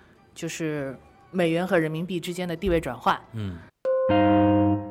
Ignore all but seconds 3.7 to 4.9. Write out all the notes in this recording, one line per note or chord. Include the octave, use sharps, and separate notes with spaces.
C5
G2 D#4 F5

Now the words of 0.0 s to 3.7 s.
就是美元和人民币之间的地位转换，嗯。